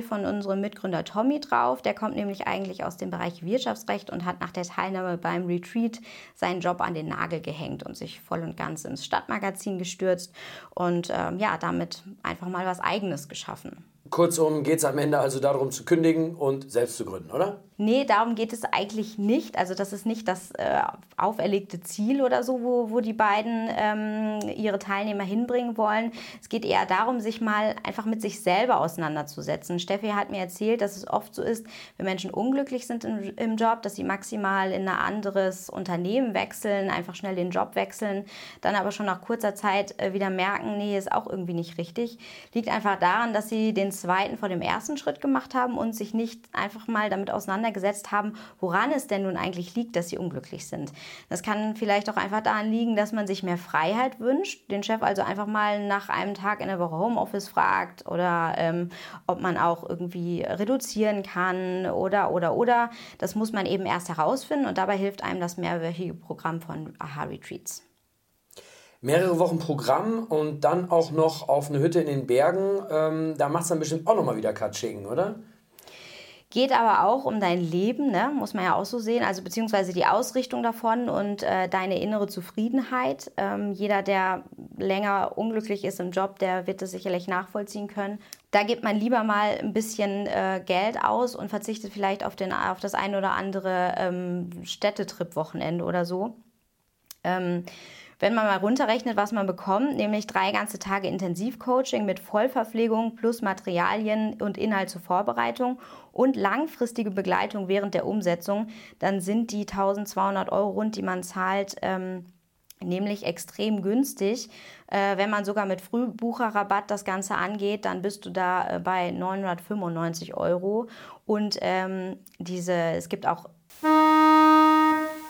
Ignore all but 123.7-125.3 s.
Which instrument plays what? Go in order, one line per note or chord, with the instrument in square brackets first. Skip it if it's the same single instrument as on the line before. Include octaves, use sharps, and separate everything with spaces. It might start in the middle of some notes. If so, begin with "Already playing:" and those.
[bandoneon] D#4